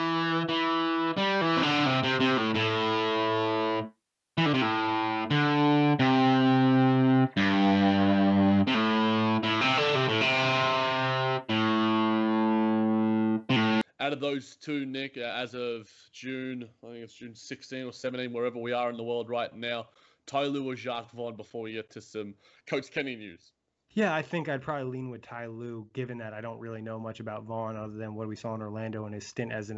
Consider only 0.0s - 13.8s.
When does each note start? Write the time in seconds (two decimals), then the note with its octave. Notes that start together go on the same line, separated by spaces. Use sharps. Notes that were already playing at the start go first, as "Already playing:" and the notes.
Already playing: E3
0.49 E3
1.17 G3
1.41 E3
1.57 C3
1.63 D3
1.87 C3
2.04 C3
2.21 C3
2.38 A2
2.55 A2
4.38 E3
4.46 D3
4.54 C3
4.61 A2
5.31 D3
5.99 C3
7.37 G2
8.67 C3
8.74 A2
9.43 A2
9.61 C3
9.78 D3
9.95 C3
10.09 A2
10.22 C3
11.50 A2
13.50 C3
13.56 A2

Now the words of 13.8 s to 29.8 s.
out of those two, Nick, uh, as of June, I think it's June 16 or 17, wherever we are in the world right now, Ty Lue or Jacque Vaughn before we get to some Coach Kenny news? Yeah, I think I'd probably lean with Ty Lue, given that I don't really know much about Vaughn other than what we saw in Orlando and his stint as an